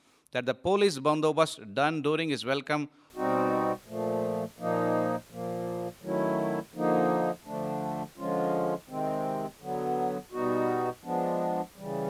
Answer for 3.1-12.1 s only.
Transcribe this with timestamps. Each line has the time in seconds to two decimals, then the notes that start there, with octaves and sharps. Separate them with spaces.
3.16 B2 G3 C4 D#4 F#4
3.86 A#2 F3 A3
4.59 A#2 F3 A#3 D#4
5.30 A#2 F3 A#3
6.02 D#3 F#3 A3 C#4 E4
6.74 D3 F3 A#3 D#4
7.45 D3 F3 A3 D4
8.17 D3 F3 G#3 C#4 F4
8.89 C3 D#3 G#3 C4
9.60 D3 F#3 B3
10.32 B2 G3 B3 D#4 F#4
11.04 F3 G#3 B3 D4
11.76 C#3 E3 G3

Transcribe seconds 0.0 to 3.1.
that the police bandobast done during his welcome